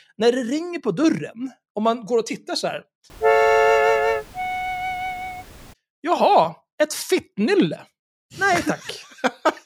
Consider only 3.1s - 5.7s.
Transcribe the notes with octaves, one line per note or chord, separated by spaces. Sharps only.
A4 C#5 F5
F#5